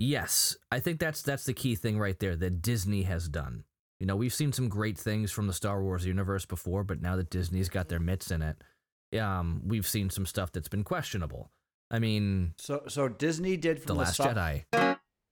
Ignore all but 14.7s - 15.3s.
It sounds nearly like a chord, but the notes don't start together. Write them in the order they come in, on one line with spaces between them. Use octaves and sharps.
A#3 F#3 C#4